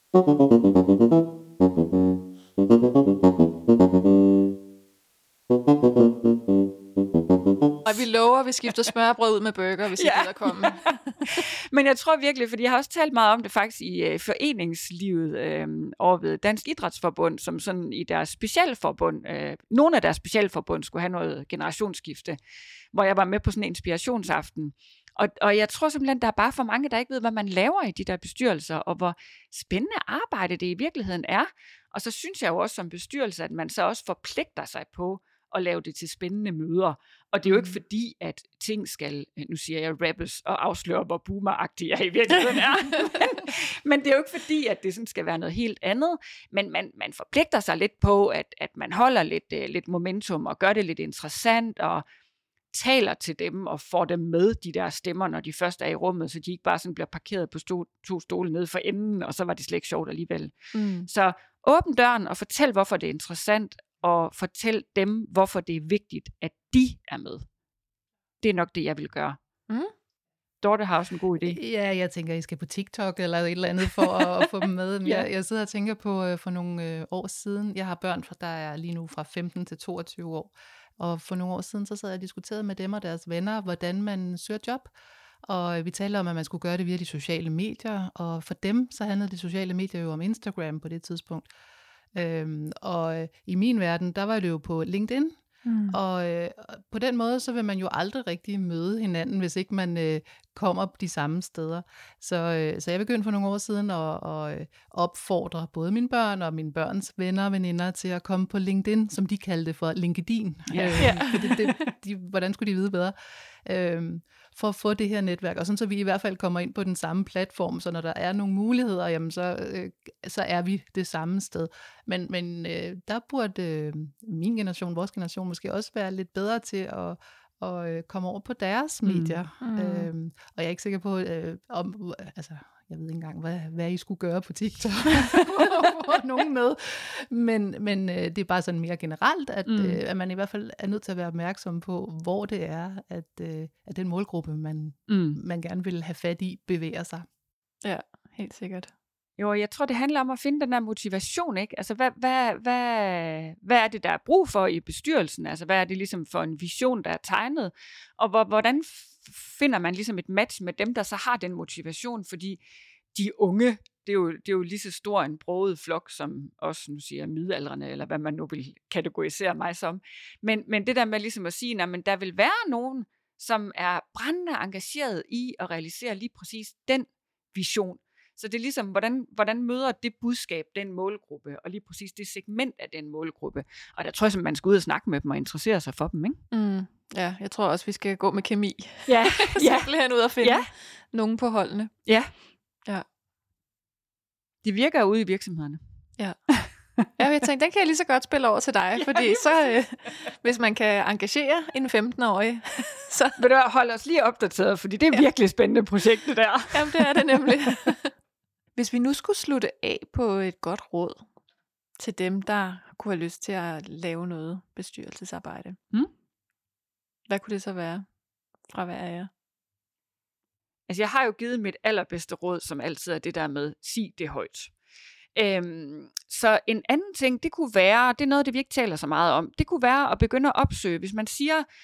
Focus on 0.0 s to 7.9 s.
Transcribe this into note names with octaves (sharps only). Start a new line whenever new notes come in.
F#3
D3
C#3
A#2
G2
F#2
G2
A#2
E3
F#2
E2
F#2
G2
A#2
B2
C#3
G2
F#2
E2
A#2
F#2
F#2
G2
B2
D3
B2
B2
A#2
A#2
G2
G2
E2
F#2
G2
D3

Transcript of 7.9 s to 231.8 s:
Og vi lover, at vi skifter smørbrød ud med burger, hvis I Ja. gider komme. Men jeg tror virkelig, fordi jeg har også talt meget om det faktisk i øh, foreningslivet øh, over ved Dansk Idrætsforbund, som sådan i deres specialforbund, øh, nogle af deres specialforbund skulle have noget generationsskifte, hvor jeg var med på sådan en inspirationsaften. Og, og jeg tror simpelthen, der er bare for mange, der ikke ved, hvad man laver i de der bestyrelser, og hvor spændende arbejde det i virkeligheden er. Og så synes jeg jo også som bestyrelse, at man så også forpligter sig på at lave det til spændende møder. Og det er jo ikke Mm. fordi, at ting skal, nu siger jeg, rappes og afsløre, hvor boomeragtige jeg i virkeligheden er. men det er jo ikke fordi, at det sådan skal være noget helt andet. Men man, man forpligter sig lidt på, at, at man holder lidt, uh, lidt momentum og gør det lidt interessant og taler til dem og får dem med, de der stemmer, når de først er i rummet, så de ikke bare sådan bliver parkeret på sto- to stole nede for enden, og så var det slet ikke sjovt alligevel. Mm. Så åbn døren og fortæl, hvorfor det er interessant, og fortæl dem, hvorfor det er vigtigt, at de er med. Det er nok det, jeg vil gøre. Mm. Dorte har også en god idé. Ja, jeg tænker, I skal på TikTok eller et eller andet for at, at få dem med. Men Ja. jeg, jeg sidder og tænker på øh, for nogle øh, år siden. Jeg har børn, der er lige nu fra 15 til 22 år. Og for nogle år siden, så sad jeg og diskuterede med dem og deres venner, hvordan man søger job. Og vi talte om, at man skulle gøre det via de sociale medier. Og for dem, så handlede de sociale medier jo om Instagram på det tidspunkt. Øhm, og øh, i min verden, der var det jo på LinkedIn, Mm. og øh, på den måde, så vil man jo aldrig rigtig møde hinanden, hvis ikke man øh, kommer de samme steder. Så, øh, så jeg begyndte for nogle år siden at, at øh, opfordre både mine børn og mine børns venner og veninder til at komme på LinkedIn, som de kaldte for LinkedIn. Ja. Øh, Ja. det, det, de, hvordan skulle de vide bedre? Øhm, for at få det her netværk, og sådan så vi i hvert fald kommer ind på den samme platform, så når der er nogle muligheder, jamen så, øh, så er vi det samme sted. Men, men øh, der burde øh, min generation, vores generation måske også være lidt bedre til at, at øh, komme over på deres Mm. medier. Mm. Øhm, og jeg er ikke sikker på, øh, om, altså, jeg ved ikke engang, hvad, hvad I skulle gøre på TikTok for nogen med. Men, men øh, det er bare sådan mere generelt, at, mm. øh, at man i hvert fald er nødt til at være opmærksom på, hvor det er, at, øh, at den målgruppe, man, Mm. man gerne vil have fat i, bevæger sig. Ja, helt sikkert. Jo, jeg tror, det handler om at finde den der motivation, ikke? Altså, hvad, hvad, hvad, hvad er det, der er brug for i bestyrelsen? Altså, hvad er det ligesom for en vision, der er tegnet? Og hvor, hvordan finder man ligesom et match med dem, der så har den motivation? Fordi de unge, det er jo, det er jo lige så stor en broget flok, som også, nu siger jeg, midaldrende, eller hvad man nu vil kategorisere mig som. Men, men det der med ligesom at sige, at der vil være nogen, som er brændende engageret i at realisere lige præcis den vision. Så det er ligesom, hvordan, hvordan møder det budskab den målgruppe, og lige præcis det segment af den målgruppe. Og der tror jeg, at man skal ud og snakke med dem og interessere sig for dem. Ikke? Mm. Ja, jeg tror også, vi skal gå med kemi. Ja, ja. Simpelthen ud og finde Ja. nogen på holdene. ja. Ja. De virker ude i virksomhederne. Ja, jeg tænkte, den kan jeg lige så godt spille over til dig, fordi så, øh, hvis man kan engagere en 15-årig, så Vil du hvad, hold os lige opdateret, fordi det er Ja. ja. virkelig spændende projekt, det der. Jamen, det er det nemlig. Hvis vi nu skulle slutte af på et godt råd til dem, der kunne have lyst til at lave noget bestyrelsesarbejde. Mm. Hvad kunne det så være fra hver af jer? Altså, jeg har jo givet mit allerbedste råd, som altid er det der med, sig det højt. Øhm, så en anden ting, det kunne være, det er noget, det vi ikke taler så meget om, det kunne være at begynde at opsøge, hvis man siger,